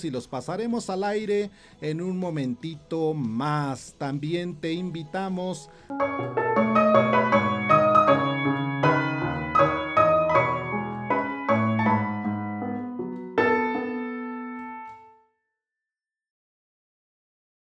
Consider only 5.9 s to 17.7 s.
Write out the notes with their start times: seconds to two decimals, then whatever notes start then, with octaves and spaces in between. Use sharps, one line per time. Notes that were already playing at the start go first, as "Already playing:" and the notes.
Already playing: C#4
6.00 C#5 C#6
6.19 B2
6.37 A4 A5
6.56 A3 C#5 C#6
6.75 D#5 D#6
6.94 B2 C#5 C#6
7.13 B4 B5
7.32 G#2 C#5 C#6
7.69 D#3 D#5 D#6
7.95 D#6
8.07 C#3 C#5 C#6
8.45 C#3
8.83 D#3 B4 B5
9.22 D#2
9.55 D#6
9.59 D#3 C#5 C#6
9.97 E2 D#5 D#6
10.29 B5
10.35 B2 C#5 C#6
10.72 G#3
11.10 C#4 B4 B5
11.49 A2 C#5 C#6
11.79 A5
11.86 G#2 B4 B5
12.24 G#2
12.62 B3
12.99 F#3
13.38 B3 A4 A5
13.75 B3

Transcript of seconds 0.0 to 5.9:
y los pasaremos al aire en un momentito más. También te invitamos